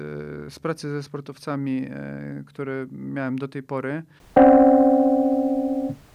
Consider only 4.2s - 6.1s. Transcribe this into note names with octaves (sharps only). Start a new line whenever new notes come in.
C4 C#4 C5 D5 F#5 G5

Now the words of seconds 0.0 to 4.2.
z pracy ze sportowcami, e, które miałem do tej pory,